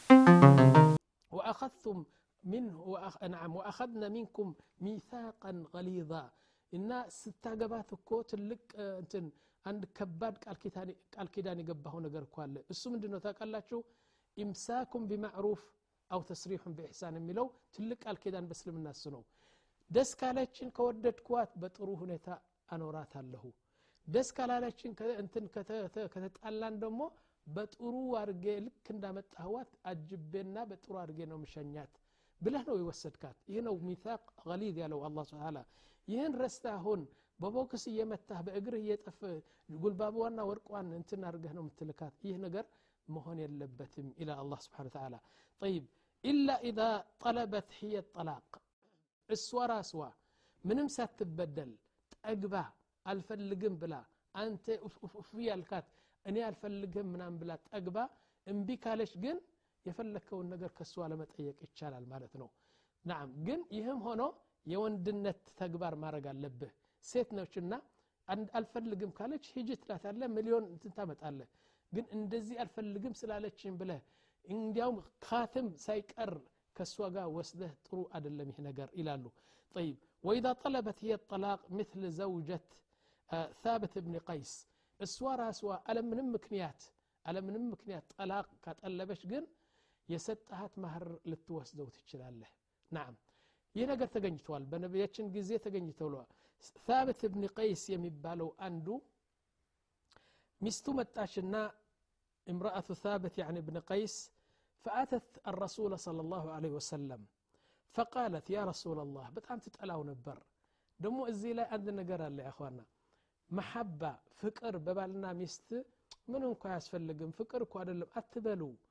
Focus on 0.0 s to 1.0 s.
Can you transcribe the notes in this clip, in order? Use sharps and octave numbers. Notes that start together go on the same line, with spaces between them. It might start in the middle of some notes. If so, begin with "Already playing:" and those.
C4
F3
C#3
C3
D#3